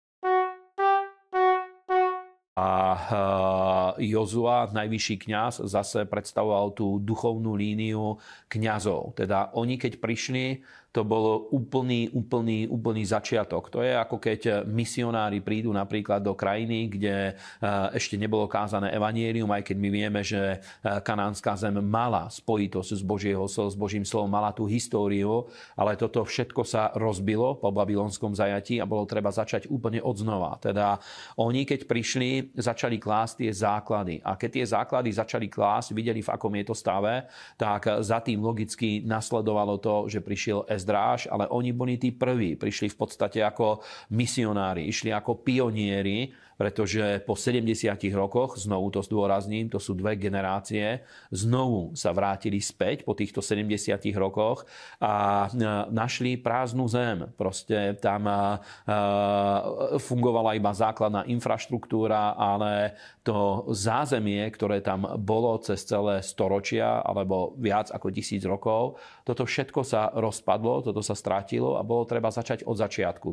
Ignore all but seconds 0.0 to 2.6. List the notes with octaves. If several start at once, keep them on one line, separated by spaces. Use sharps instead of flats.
F#4
G4
F#4
F#4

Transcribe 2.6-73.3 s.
Jozua, najvyšší kňaz, zase predstavoval tú duchovnú líniu kňazov. Teda oni, keď prišli, to bolo úplný, úplný, úplný začiatok. To je ako keď misionári prídu napríklad do krajiny, kde eh, ešte nebolo kázané evanielium, aj keď my vieme, že eh, kanánska zem mala spojitosť s Božieho s Božím slovom, mala tú históriu, ale toto všetko sa rozbilo po babylonskom zajatí a bolo treba začať úplne od znova. Teda oni, keď prišli, začali klásť tie základy. A keď tie základy začali klásť, videli, v akom je to stave, tak za tým logicky nasledovalo to, že prišiel Ezdráž, ale oni boli tí prví. Prišli v podstate ako misionári, išli ako pionieri, pretože po 70 rokoch, znovu to zdôrazním, to sú dve generácie, znovu sa vrátili späť po týchto 70 rokoch a e, našli prázdnu zem. Proste tam e, e, fungovala iba základná infraštruktúra, ale to zázemie, ktoré tam bolo cez celé storočia alebo viac ako tisíc rokov, toto všetko sa rozpadlo toto sa strátilo a bolo treba začať od začiatku.